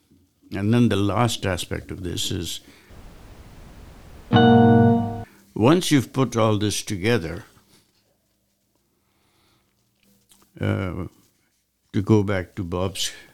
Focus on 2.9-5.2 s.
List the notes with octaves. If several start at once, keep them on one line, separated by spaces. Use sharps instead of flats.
B1 G#2 A#3 F#5